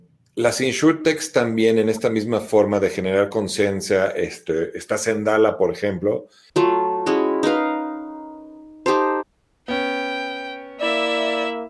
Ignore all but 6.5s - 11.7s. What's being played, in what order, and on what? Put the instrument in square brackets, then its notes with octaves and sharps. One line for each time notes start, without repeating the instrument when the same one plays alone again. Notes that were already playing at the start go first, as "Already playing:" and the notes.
[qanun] F#3 A3 F4
G#3 C#4 E4 F#4
D#4 A#4 B4 F5
D#4 G4 A4 C5
[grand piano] B3 C#4 [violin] G5
[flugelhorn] A#3 [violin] E4 E5 [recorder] D5